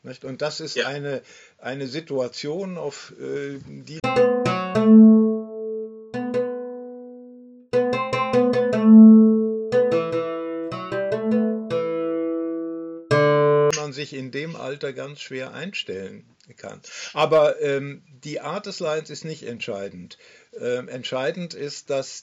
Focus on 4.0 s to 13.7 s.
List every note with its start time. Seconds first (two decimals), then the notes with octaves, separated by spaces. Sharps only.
4.04 C4
4.16 B3
4.46 F#3
4.75 A3
6.14 B3
6.34 B3
7.73 B3
7.93 C4
8.13 C4
8.33 B3
8.53 B3
8.73 A3
9.72 B3
9.92 E3
10.12 E3
10.72 F#3
10.92 G3
11.12 A3
11.31 B3
11.70 E3
13.11 D3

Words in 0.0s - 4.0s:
Nicht? Und das ist ja. eine, eine Situation, auf äh, die